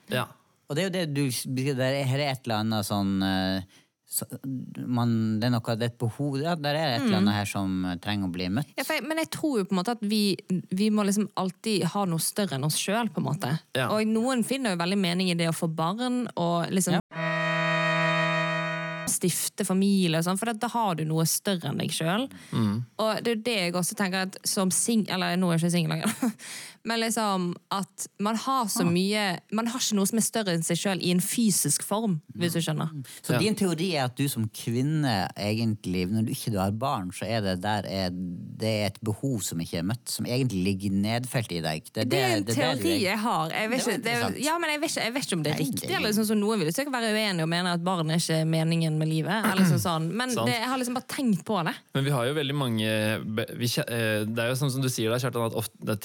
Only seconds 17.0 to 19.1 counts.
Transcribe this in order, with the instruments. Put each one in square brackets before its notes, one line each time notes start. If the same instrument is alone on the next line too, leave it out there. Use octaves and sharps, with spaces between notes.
[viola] E3 D#5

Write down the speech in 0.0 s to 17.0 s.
Ja. Og det er jo det du er her er et eller annet sånn eh, så, man, Det er noe, det er et behov Ja, der er et eller Mm. annet her som trenger å bli møtt. ja, for jeg, Men jeg tror jo på en måte at vi, vi må liksom alltid ha noe større enn oss sjøl. Ja. Og noen finner jo veldig mening i det å få barn og liksom Ja.